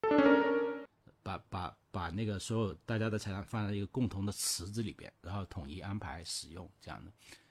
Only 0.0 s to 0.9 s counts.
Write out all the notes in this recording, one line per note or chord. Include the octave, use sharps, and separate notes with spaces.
A4
D4
C#4
A#4